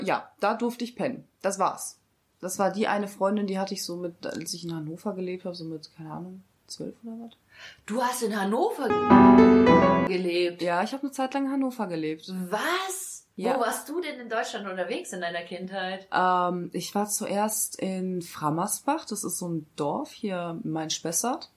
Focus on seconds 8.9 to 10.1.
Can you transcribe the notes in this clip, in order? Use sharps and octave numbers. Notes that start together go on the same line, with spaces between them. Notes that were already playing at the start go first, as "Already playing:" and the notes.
Already playing: G#4
E2 B2 G3
A4
F2 C3 E3 G3 B4
C#5